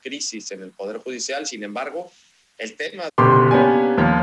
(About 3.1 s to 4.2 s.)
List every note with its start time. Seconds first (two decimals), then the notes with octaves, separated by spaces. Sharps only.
3.18 F#1 B2 D3 G4 C6 D6
3.51 A#3 B3 C#4 D4 G4 G#5
3.98 D#2 F3 A#3 C#5